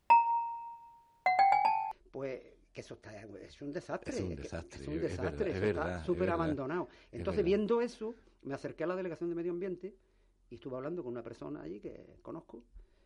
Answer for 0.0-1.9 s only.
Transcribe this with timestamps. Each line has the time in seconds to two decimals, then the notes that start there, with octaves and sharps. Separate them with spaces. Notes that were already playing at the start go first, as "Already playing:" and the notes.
0.10 A#5
1.26 F#5
1.39 G5
1.52 G#5
1.65 A5